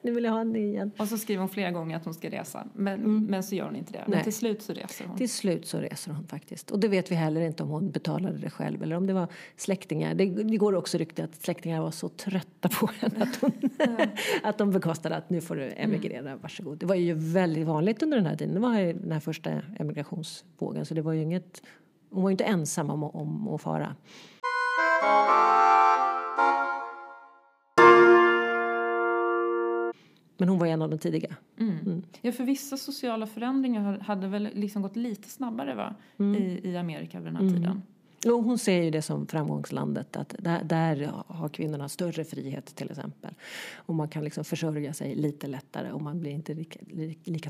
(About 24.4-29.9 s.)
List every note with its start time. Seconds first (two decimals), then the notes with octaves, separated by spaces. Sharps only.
24.44 B4 C6
24.78 E4 C5
25.02 G#3 C#4 C#6
25.27 C4 F4 G4 A4
26.37 C#4 F4 A#4
27.78 A#3 F4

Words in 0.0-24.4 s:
nu vill jag ha en ny igen. Och så skriver hon flera gånger att hon ska resa. Men, men så gör hon inte det. Men Mm. Nej. till slut så reser hon. Till slut så reser hon faktiskt. Och det vet vi heller inte om hon betalade det själv eller om det var släktingar. Det, det går också rykte att släktingar var så trötta på henne att, hon, att de bekostade att nu får du emigrera, varsågod. Det var ju väldigt vanligt under den här tiden. Det var den här första emigrationsvågen så det var ju inget, hon var ju inte ensam om, om att fara.